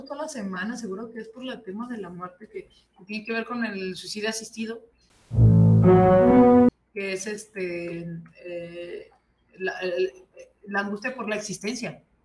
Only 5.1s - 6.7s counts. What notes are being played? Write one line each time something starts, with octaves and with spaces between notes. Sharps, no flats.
A1
F#3
B3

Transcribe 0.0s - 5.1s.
toda la semana, seguro que es por el tema de la muerte que, tiene que ver con el suicidio asistido,